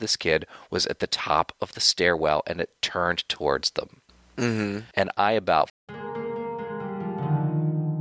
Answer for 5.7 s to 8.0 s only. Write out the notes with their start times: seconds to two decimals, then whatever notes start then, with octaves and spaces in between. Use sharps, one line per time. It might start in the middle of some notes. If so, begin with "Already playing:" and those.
5.89 G#3
5.94 A#3
6.15 A#3
6.36 A#3
6.58 G#3
6.80 G3
7.00 F3
7.18 D3 D#3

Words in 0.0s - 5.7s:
this kid, was at the top of the stairwell, and it turned towards them. Mm-hmm. And I about